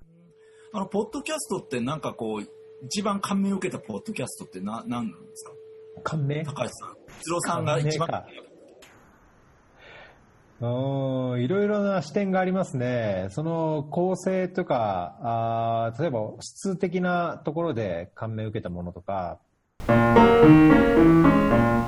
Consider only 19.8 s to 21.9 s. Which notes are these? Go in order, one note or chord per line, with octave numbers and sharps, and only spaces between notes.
A#2
F#3 A#3
D#3
A#3 C#4
E3
G#3 C#4
A#2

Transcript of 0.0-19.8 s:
あの、ポッドキャストってなんかこう、一番感銘を受けたポッドキャストってな、なんなんですか？感銘？高橋さん。一郎さんが一番。感うん、いろいろな視点がありますね。その構成とか、あー例えば質的なところで感銘を受けたものとか、